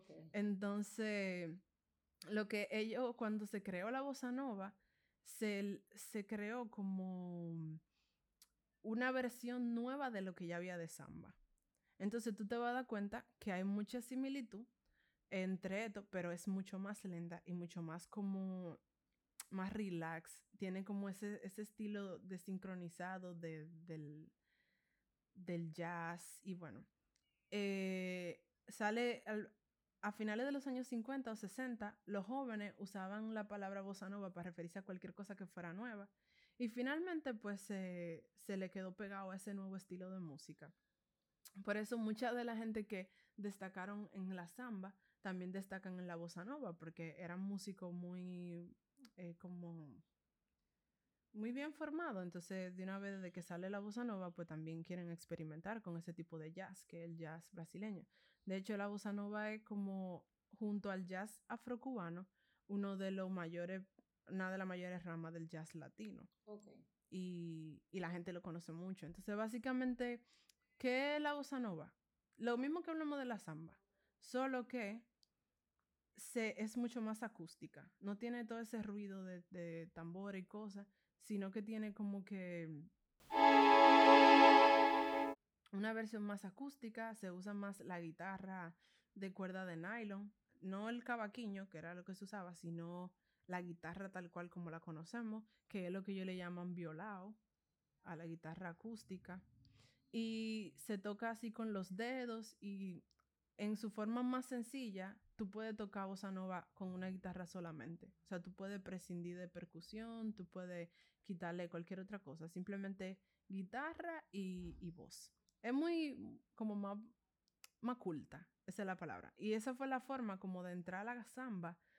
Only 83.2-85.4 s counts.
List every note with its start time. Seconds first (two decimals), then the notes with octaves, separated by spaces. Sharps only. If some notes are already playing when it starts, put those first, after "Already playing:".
83.34 C#4 E4 G#4 A4